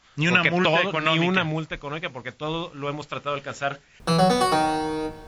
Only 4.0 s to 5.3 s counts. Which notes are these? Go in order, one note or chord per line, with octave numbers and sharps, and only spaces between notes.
E3
F#3
B3
F#4
D#3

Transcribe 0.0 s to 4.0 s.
Ni una multa económica. Ni una multa económica, porque todo lo hemos tratado de alcanzar